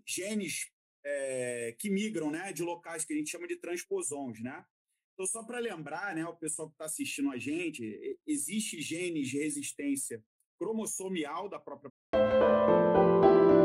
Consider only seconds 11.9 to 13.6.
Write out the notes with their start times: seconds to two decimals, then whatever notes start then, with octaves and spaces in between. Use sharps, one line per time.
12.13 A2 C5 E5
12.31 C5
12.41 A2 B4 D5
12.68 F3 A4 C5
12.95 F3 G4 B4
13.23 F3 E4 G4
13.49 F3 D4